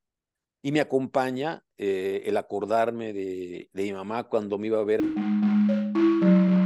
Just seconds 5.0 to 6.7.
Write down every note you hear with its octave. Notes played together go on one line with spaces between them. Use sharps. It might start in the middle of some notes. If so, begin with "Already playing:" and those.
Already playing: D#4
G#3
G#3
C#5
E4
F#3
F#3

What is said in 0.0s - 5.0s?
Y me acompaña eh, el acordarme de, de mi mamá cuando me iba a ver